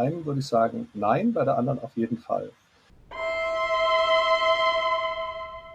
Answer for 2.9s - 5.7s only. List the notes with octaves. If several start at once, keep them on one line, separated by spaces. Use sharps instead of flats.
E5 C6